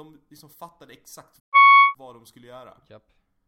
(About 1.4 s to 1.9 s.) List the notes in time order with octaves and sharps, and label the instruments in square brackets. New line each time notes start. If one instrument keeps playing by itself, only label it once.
[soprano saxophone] C#6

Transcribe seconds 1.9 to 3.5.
vad de skulle göra japp.